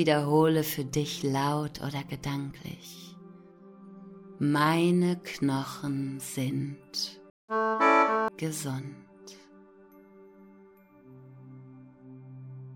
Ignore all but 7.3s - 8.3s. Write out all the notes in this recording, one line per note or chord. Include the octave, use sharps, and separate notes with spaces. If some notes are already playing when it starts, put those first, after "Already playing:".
A3
C#4 E4 A4 D5
A3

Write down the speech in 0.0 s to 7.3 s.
wiederhole für dich laut oder gedanklich. Meine Knochen sind